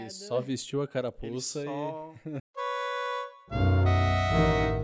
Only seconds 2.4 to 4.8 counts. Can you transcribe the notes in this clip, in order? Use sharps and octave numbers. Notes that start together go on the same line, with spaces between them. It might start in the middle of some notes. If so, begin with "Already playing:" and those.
B4 C#5
B1 F#2 F5
D#5 E5 F#5
A1 D#3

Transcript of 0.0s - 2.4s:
Ele só vestiu a Ele carapuça e. só